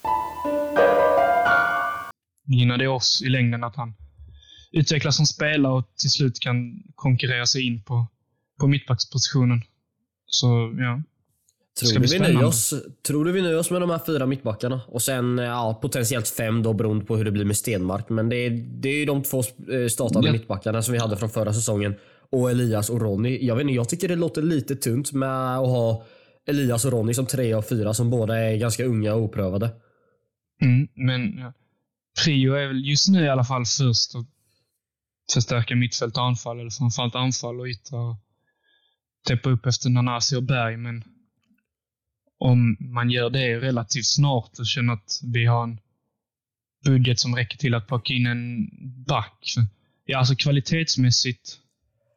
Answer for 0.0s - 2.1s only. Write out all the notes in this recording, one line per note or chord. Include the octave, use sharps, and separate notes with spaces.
A5 B5
D4
B4 C#5 D#5 F5 D6 G6
B5
F5
C#6 D6 F6 F#6